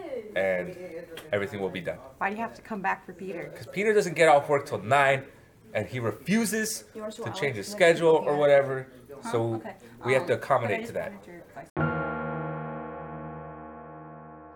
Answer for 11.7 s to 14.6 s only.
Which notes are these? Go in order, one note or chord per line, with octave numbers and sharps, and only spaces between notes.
D#2 E3 F6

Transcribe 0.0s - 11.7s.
And everything will be done. Why do you have to come back for Peter? Cuz Peter doesn't get off work till 9 and he refuses to change his schedule or whatever. So we have to accommodate to that.